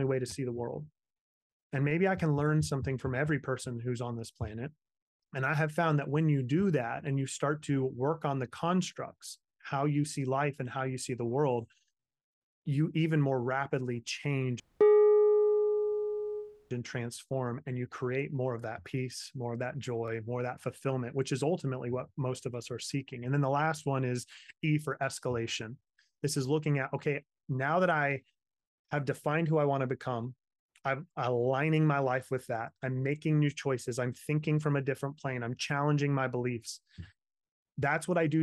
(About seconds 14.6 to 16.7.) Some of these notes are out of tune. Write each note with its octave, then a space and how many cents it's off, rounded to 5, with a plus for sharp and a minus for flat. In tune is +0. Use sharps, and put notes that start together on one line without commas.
G#4 +20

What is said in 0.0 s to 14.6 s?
way to see the world. And maybe I can learn something from every person who's on this planet. And I have found that when you do that and you start to work on the constructs, how you see life and how you see the world, you even more rapidly change